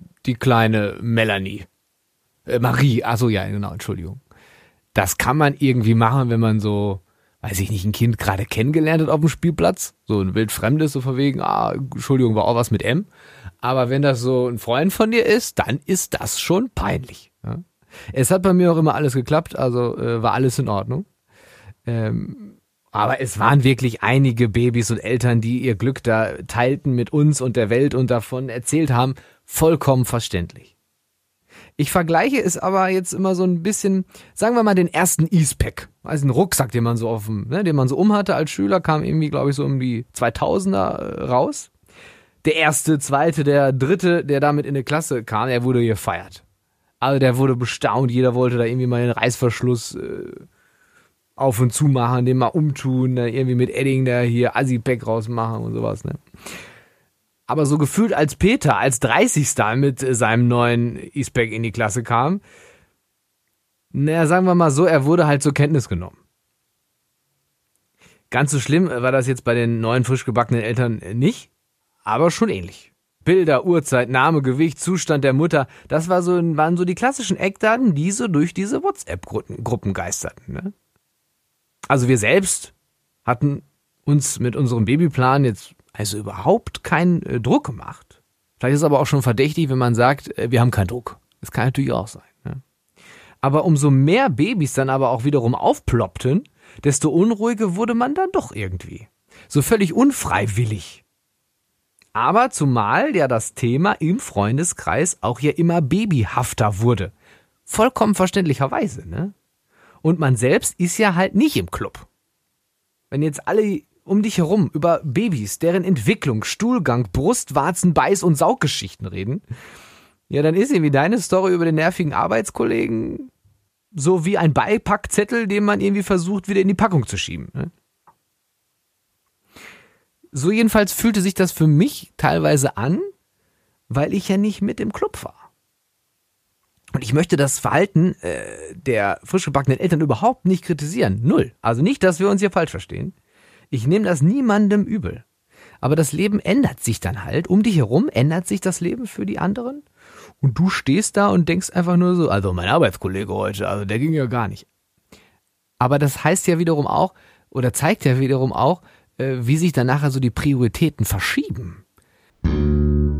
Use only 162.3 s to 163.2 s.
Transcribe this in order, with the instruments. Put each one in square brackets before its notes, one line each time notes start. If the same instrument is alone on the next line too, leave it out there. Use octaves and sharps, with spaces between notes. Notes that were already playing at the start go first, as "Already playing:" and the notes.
[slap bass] D2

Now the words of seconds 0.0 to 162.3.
die kleine Melanie? Äh, Marie, achso, ja, genau, Entschuldigung. Das kann man irgendwie machen, wenn man so, weiß ich nicht, ein Kind gerade kennengelernt hat auf dem Spielplatz. So ein wildfremdes, so verwegen, ah, Entschuldigung, war auch was mit M. Aber wenn das so ein Freund von dir ist, dann ist das schon peinlich. Ja? Es hat bei mir auch immer alles geklappt, also äh, war alles in Ordnung. Ähm, aber es waren wirklich einige Babys und Eltern, die ihr Glück da teilten mit uns und der Welt und davon erzählt haben. Vollkommen verständlich. Ich vergleiche es aber jetzt immer so ein bisschen, sagen wir mal den ersten E-Spec. Also einen Rucksack, den man so auf ne, den man so umhatte als Schüler, kam irgendwie, glaube ich, so um die 2000er äh, raus der erste, zweite, der dritte, der damit in eine Klasse kam, der wurde gefeiert. Also der wurde bestaunt, jeder wollte da irgendwie mal den Reißverschluss äh, auf und zu machen, den mal umtun, dann irgendwie mit Edding da hier Assi-Pack rausmachen und sowas, ne? Aber so gefühlt als Peter, als 30. mit seinem neuen E-Spec in die Klasse kam, naja, sagen wir mal so, er wurde halt zur Kenntnis genommen. Ganz so schlimm war das jetzt bei den neuen frisch gebackenen Eltern nicht aber schon ähnlich. Bilder, Uhrzeit, Name, Gewicht, Zustand der Mutter, das war so, waren so die klassischen Eckdaten, die so durch diese WhatsApp-Gruppen geisterten. Ne? Also wir selbst hatten uns mit unserem Babyplan jetzt also überhaupt keinen äh, Druck gemacht. Vielleicht ist es aber auch schon verdächtig, wenn man sagt, äh, wir haben keinen Druck. Das kann natürlich auch sein. Ne? Aber umso mehr Babys dann aber auch wiederum aufploppten, desto unruhiger wurde man dann doch irgendwie. So völlig unfreiwillig. Aber zumal ja das Thema im Freundeskreis auch ja immer babyhafter wurde. Vollkommen verständlicherweise, ne? Und man selbst ist ja halt nicht im Club. Wenn jetzt alle um dich herum über Babys, deren Entwicklung, Stuhlgang, Brust, Warzen, Beiß und Sauggeschichten reden, ja, dann ist irgendwie deine Story über den nervigen Arbeitskollegen so wie ein Beipackzettel, den man irgendwie versucht, wieder in die Packung zu schieben. Ne? So jedenfalls fühlte sich das für mich teilweise an, weil ich ja nicht mit im Club war. Und ich möchte das Verhalten äh, der frisch gebackenen Eltern überhaupt nicht kritisieren. Null. Also nicht, dass wir uns hier falsch verstehen. Ich nehme das niemandem übel. Aber das Leben ändert sich dann halt. Um dich herum ändert sich das Leben für die anderen. Und du stehst da und denkst einfach nur so, also mein Arbeitskollege heute, also der ging ja gar nicht. Aber das heißt ja wiederum auch, oder zeigt ja wiederum auch, äh, wie sich dann nachher so die Prioritäten verschieben.